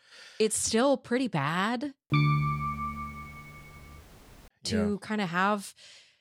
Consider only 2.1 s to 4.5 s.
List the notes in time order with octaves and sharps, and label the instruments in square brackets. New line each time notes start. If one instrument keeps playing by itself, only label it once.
[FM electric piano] D2 D6 C#7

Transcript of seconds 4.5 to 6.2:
to Yeah. kind of have